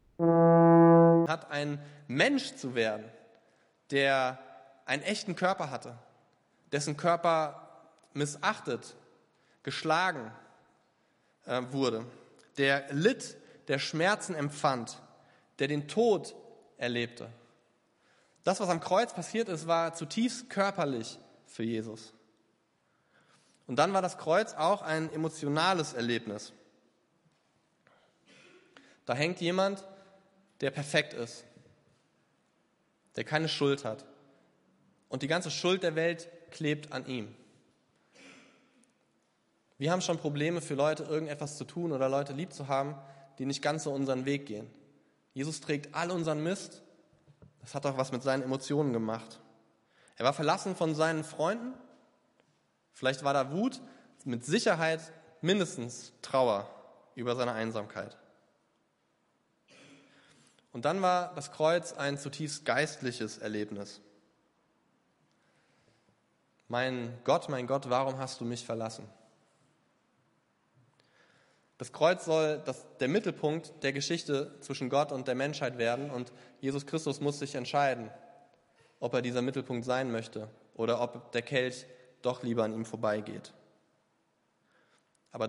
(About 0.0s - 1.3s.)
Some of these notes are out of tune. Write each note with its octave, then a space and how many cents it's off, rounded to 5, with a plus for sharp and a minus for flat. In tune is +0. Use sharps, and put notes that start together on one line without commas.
E3 +25